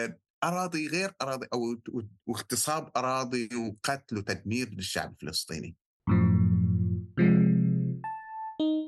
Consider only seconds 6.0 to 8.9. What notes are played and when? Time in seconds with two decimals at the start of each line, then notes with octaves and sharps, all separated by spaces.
6.07 F#2 A2 F3
7.17 C3 F3 G#3
8.04 A5
8.60 D#4